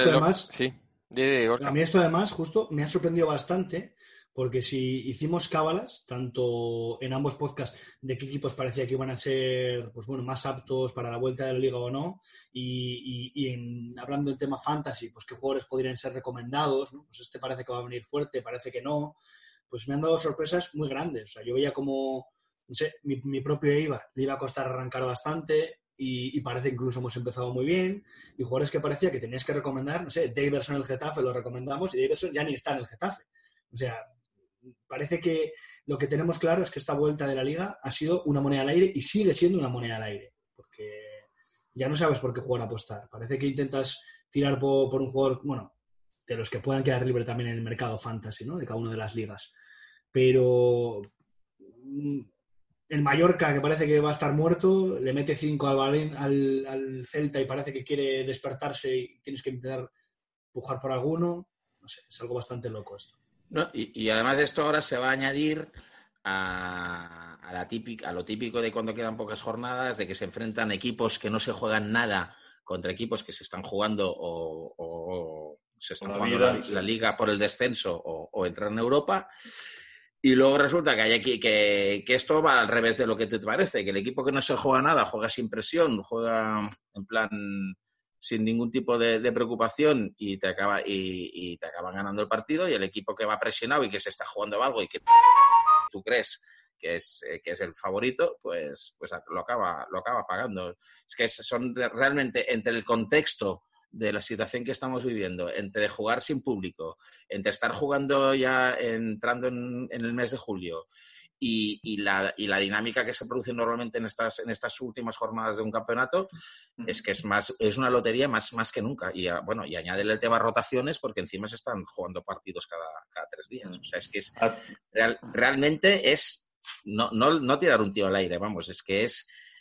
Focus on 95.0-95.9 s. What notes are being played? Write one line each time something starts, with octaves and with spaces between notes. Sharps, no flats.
A#5
B5
C#6
A#5
D#6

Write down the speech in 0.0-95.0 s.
además- Sí. A mí esto además, justo, me ha sorprendido bastante, porque si hicimos cábalas, tanto en ambos podcasts, de qué equipos parecía que iban a ser, pues bueno, más aptos para la vuelta de la liga o no, y, y- y en, hablando del tema fantasy, pues qué jugadores podrían ser recomendados, ¿no? Pues este parece que va a venir fuerte, parece que no, pues me han dado sorpresas muy grandes. O sea, yo veía como, no sé, mi, propio Eibar le iba a costar arrancar bastante, y, y parece incluso hemos empezado muy bien, y jugadores que parecía que tenías que recomendar, no sé, Daverson el Getafe lo recomendamos y Daverson ya ni está en el Getafe. O sea, parece que lo que tenemos claro es que esta vuelta de la liga ha sido una moneda al aire y sigue siendo una moneda al aire, porque ya no sabes por qué jugar a apostar. Parece que intentas tirar por, por un jugador, bueno, de los que puedan quedar libre también en el mercado fantasy, ¿no? De cada una de las ligas. Pero mm, el Mallorca, que parece que va a estar muerto, le mete 5 al, Celta y parece que quiere despertarse y tienes que intentar pujar por alguno. No sé, es algo bastante loco esto. No, y, y además esto ahora se va a añadir a, la típica, a lo típico de cuando quedan pocas jornadas, de que se enfrentan equipos que no se juegan nada contra equipos que se están jugando o se están La jugando la, liga por el descenso o, o entrar en Europa. Y luego resulta que, hay aquí, que, que esto va al revés de lo que te parece, que el equipo que no se juega nada juega sin presión, juega en plan sin ningún tipo de, de preocupación y te acaba y, y te acaban ganando el partido y el equipo que va presionado y que se está jugando algo y que